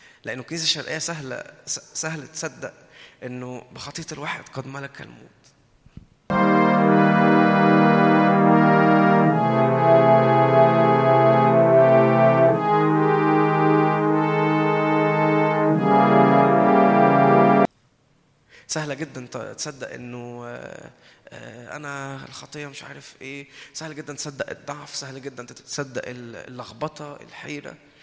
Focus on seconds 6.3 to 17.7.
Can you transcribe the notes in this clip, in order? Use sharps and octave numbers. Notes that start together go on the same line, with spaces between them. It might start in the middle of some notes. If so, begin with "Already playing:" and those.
Already playing: D#3 G3 A#3 C5
B4
A#4
C3 E3 A3 G#4
G#4
G4
D#3 G#3 G#4
G4
A4
C#3 E3 G3 A#3 G#4
G4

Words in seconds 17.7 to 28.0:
سهلة جدا تصدق إنه أنا الخطية مش عارف إيه. سهل جدا تصدق الضعف سهل جدا تصدق اللخبطة الحيرة.